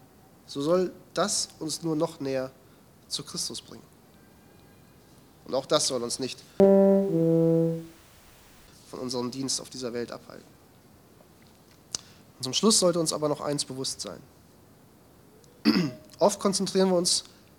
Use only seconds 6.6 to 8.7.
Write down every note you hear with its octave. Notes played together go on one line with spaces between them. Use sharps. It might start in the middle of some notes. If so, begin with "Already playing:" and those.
Already playing: G3
E3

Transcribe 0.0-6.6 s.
so soll das uns nur noch näher zu Christus bringen. Und auch das soll uns nicht